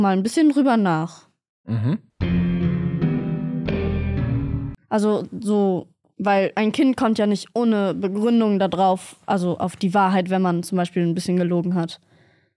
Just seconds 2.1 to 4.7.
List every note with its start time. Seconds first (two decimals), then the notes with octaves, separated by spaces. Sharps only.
2.21 F1 F2 C3 F3
2.61 C#3 E3 F3
3.01 D#3 E3 G3 B3
3.66 E1 C3 G3
4.17 A#1 A#2 C#3
4.35 D1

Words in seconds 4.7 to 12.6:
Also so, weil ein Kind kommt ja nicht ohne Begründung darauf, also auf die Wahrheit, wenn man zum Beispiel ein bisschen gelogen hat.